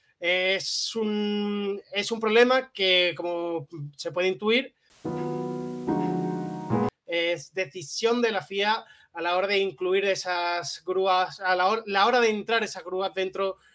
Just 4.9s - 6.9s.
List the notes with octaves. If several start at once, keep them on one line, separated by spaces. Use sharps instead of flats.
D#3 F#3 B3 F4
D3 F3 G#3 D#4 F#4
A#2 G#3 B3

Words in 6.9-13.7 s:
es decisión de la FIA a la hora de incluir esas grúas, a la hora, de entrar esas grúas dentro